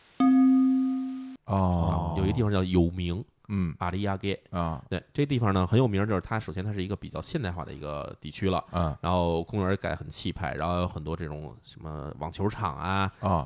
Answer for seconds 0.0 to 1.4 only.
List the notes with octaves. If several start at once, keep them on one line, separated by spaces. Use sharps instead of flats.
C4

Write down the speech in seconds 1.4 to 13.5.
哦。有一个地方叫有名嗯。阿里亚街，啊。对，这地方呢很有名，就是它首先它是一个比较现代化的一个地区了。嗯然后公园盖得很气派，然后有很多这种什么网球场啊，啊。